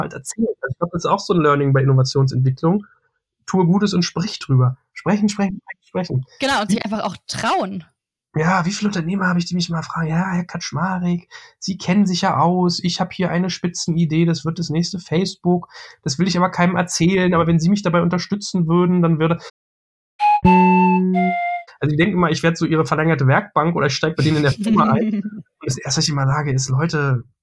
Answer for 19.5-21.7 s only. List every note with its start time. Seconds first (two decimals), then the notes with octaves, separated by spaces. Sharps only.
20.20 G#5
20.45 F#3 A5
21.14 F5